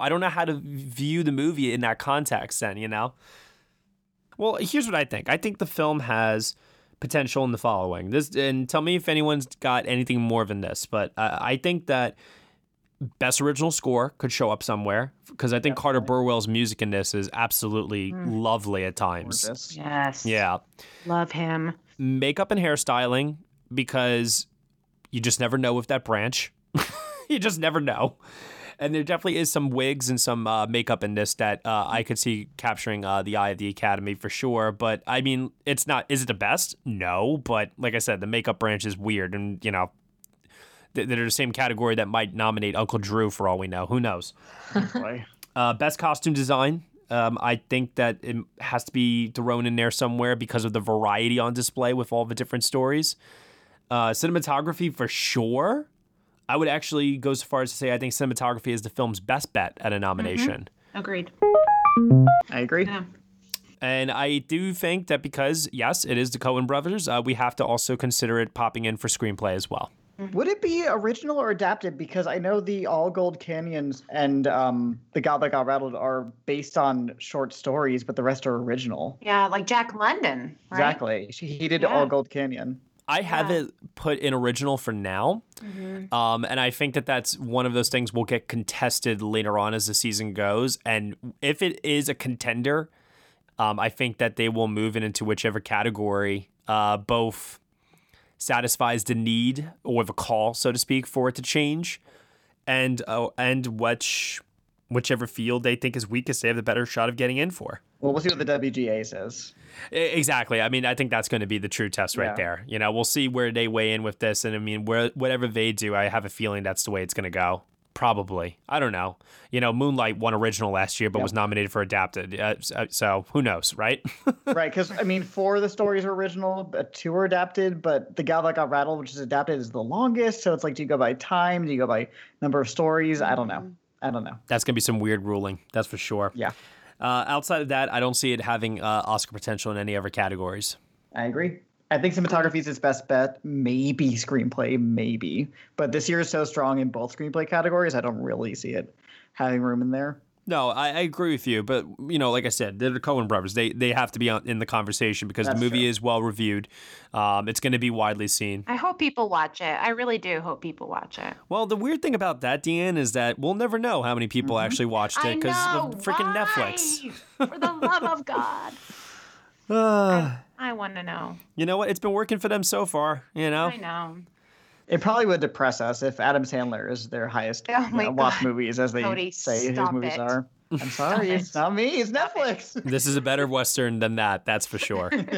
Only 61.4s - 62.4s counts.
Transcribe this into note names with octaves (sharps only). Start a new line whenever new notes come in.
G#4
D#5
G#5
D6
A#3
C3
F5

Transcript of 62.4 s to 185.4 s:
I agree. Yeah. And I do think that because, yes, it is the Coen brothers, uh, we have to also consider it popping in for screenplay as well. Would it be original or adapted? Because I know the All Gold Canyons and um, the God That Got Rattled are based on short stories, but the rest are original. Yeah, like Jack London. Right? Exactly. She, he did Yeah. All Gold Canyon. I have it put in original for now. Mhm. Um, and I think that that's one of those things will get contested later on as the season goes. And if it is a contender, um, I think that they will move it into whichever category uh, both satisfies the need or the call, so to speak, for it to change, and uh, and which whichever field they think is weakest, they have the better shot of getting in for. Well, we'll see what the WGA says. Exactly. I mean, I think that's going to be the true test right Yeah. there. You know, we'll see where they weigh in with this, and I mean, where whatever they do, I have a feeling that's the way it's going to go. Probably. I don't know. You know, Moonlight won original last year, but was nominated for adapted. Uh, so, so who knows, right? right, because I mean, four of the stories are original, but two are adapted. But the Gal That Got Rattled, which is adapted, is the longest. So it's like, do you go by time? Do you go by number of stories? I don't know. I don't know. that's going to be some weird ruling. That's for sure. Yeah. Uh, outside of that, I don't see it having uh, Oscar potential in any other categories. I agree. I think cinematography is its best bet. Maybe screenplay, maybe. But this year is so strong in both screenplay categories, I don't really see it having room in there. No, I, I agree with you, but you know, like I said, they're the Coen brothers. They they have to be on, in the conversation because That's the movie true. is well reviewed. Um, it's going to be widely seen. I hope people watch it. I really do hope people watch it. Well, the weird thing about that, Deanne, is that we'll never know how many people actually watched Mm-hmm. I it because of freaking Netflix. For the love of God. Uh, I want to know. you know what? It's been working for them so far. You know. I know. It probably would depress us if Adam Sandler is their highest Oh my uh, watched movies, as they Cody, say his movies it. are. I'm sorry, it's not me. It's Netflix. This is a better Western than that, that's for sure.